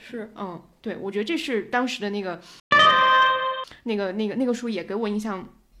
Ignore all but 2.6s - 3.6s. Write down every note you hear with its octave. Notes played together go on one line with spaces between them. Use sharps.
D5
D#5
C5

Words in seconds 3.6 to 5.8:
那个那个那个书也给我印象。